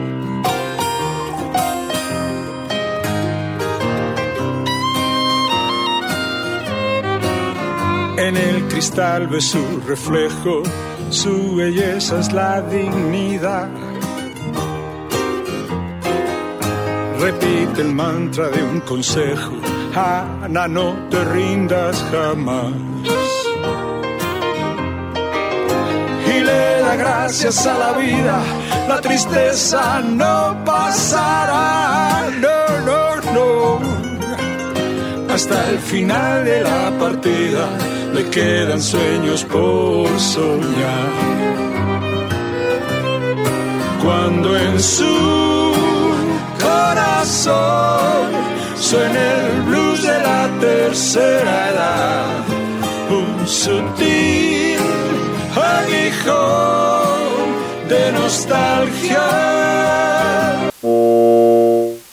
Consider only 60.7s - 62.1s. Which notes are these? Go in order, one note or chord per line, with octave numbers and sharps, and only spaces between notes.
A#2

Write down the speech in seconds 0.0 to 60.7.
Cristal ve su reflejo, su belleza es la dignidad. Repite el mantra de un consejo, Ana, no te rindas jamás. Y le da gracias a la vida, la tristeza no pasará, no. Hasta el final de la partida le quedan sueños por soñar. Cuando en su corazón suena el blues de la tercera edad, un sutil aguijón de nostalgia